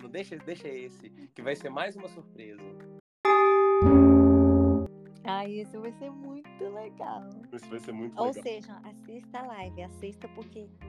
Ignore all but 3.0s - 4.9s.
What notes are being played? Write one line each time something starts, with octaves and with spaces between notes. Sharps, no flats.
G4 G#5 D#6
F2 A3 C#4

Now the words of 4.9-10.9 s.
Ai, isso vai ser muito legal. Isso vai ser muito Ou legal. seja, assista a live, assista porque.